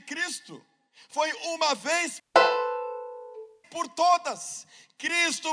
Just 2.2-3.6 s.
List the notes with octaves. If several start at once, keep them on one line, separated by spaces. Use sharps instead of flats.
A4 B4 C5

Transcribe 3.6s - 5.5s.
por todas. Cristo